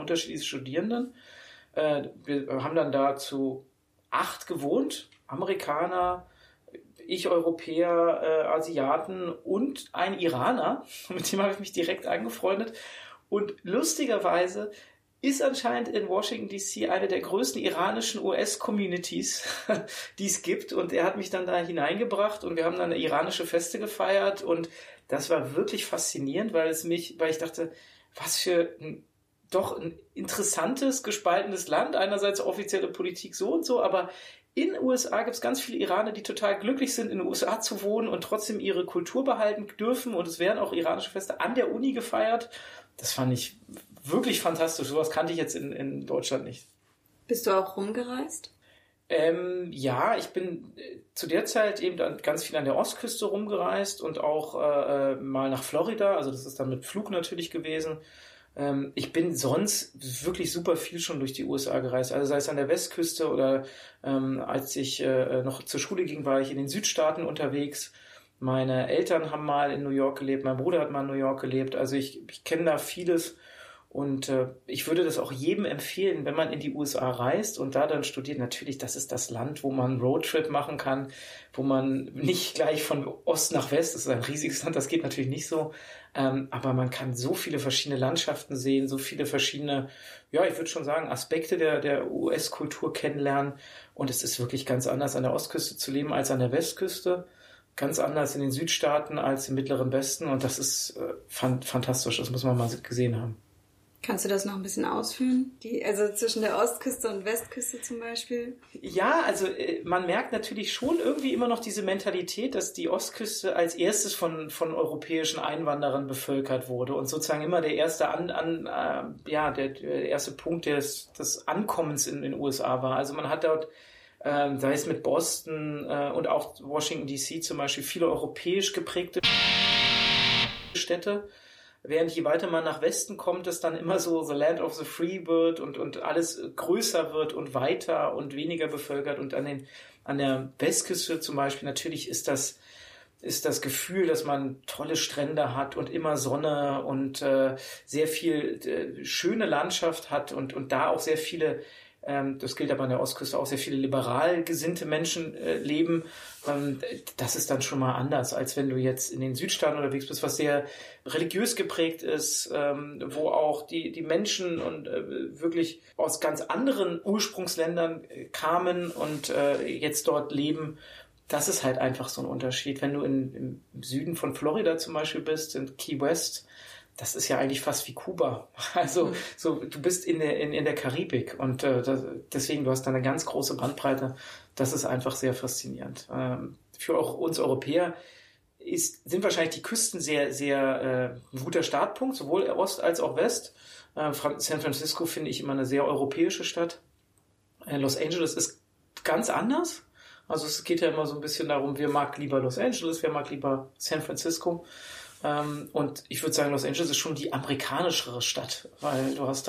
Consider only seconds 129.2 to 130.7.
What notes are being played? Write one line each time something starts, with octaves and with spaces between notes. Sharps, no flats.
G3 A#3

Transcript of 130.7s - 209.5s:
Städte während je weiter man nach Westen kommt, es dann immer so the land of the free wird und, und alles größer wird und weiter und weniger bevölkert. Und an den, an der Westküste zum Beispiel, natürlich ist das, ist das Gefühl, dass man tolle Strände hat und immer Sonne und äh, sehr viel äh, schöne Landschaft hat und, und da auch sehr viele ähm, das gilt aber an der Ostküste auch sehr viele liberal gesinnte Menschen äh, leben. Ähm, das ist dann schon mal anders, als wenn du jetzt in den Südstaaten unterwegs bist, was sehr religiös geprägt ist, ähm, wo auch die, die Menschen und äh, wirklich aus ganz anderen Ursprungsländern äh, kamen und äh, jetzt dort leben. Das ist halt einfach so ein Unterschied. Wenn du in, im Süden von Florida zum Beispiel bist, in Key West, das ist ja eigentlich fast wie Kuba. Also mhm. so, du bist in der in, in der Karibik und äh, das, deswegen du hast da eine ganz große Bandbreite. Das ist einfach sehr faszinierend. Ähm, für auch uns Europäer ist, sind wahrscheinlich die Küsten sehr sehr äh, ein guter Startpunkt, sowohl Ost als auch West. Äh, San Francisco finde ich immer eine sehr europäische Stadt. Äh, Los Angeles ist ganz anders. Also es geht ja immer so ein bisschen darum, wer mag lieber Los Angeles, wer mag lieber San Francisco. Ähm, und ich würde sagen, Los Angeles ist schon die amerikanischere Stadt, weil du hast